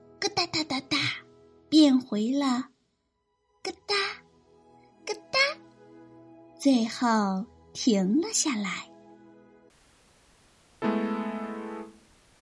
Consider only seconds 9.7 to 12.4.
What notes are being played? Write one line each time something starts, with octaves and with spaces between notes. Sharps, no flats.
G#3 A3 B3 E4 A4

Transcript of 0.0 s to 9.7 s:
咯哒哒哒哒变回了咯哒咯哒，最后停了下来。